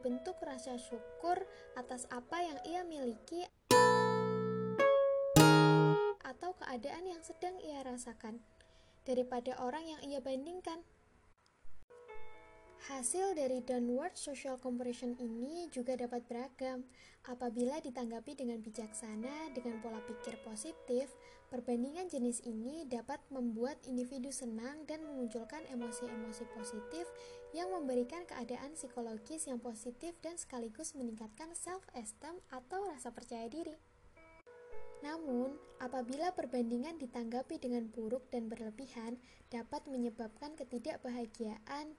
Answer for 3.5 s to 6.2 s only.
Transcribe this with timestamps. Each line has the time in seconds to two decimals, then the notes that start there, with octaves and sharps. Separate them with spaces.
3.71 B1 A4 B4
4.79 C#5
5.36 D#3 G#4 A#4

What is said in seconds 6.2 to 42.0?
atau keadaan yang sedang ia rasakan, daripada orang yang ia bandingkan. Hasil dari downward social comparison ini juga dapat beragam. Apabila ditanggapi dengan bijaksana, dengan pola pikir positif, perbandingan jenis ini dapat membuat individu senang dan memunculkan emosi-emosi positif yang memberikan keadaan psikologis yang positif dan sekaligus meningkatkan self-esteem atau rasa percaya diri. Namun, apabila perbandingan ditanggapi dengan buruk dan berlebihan, dapat menyebabkan ketidakbahagiaan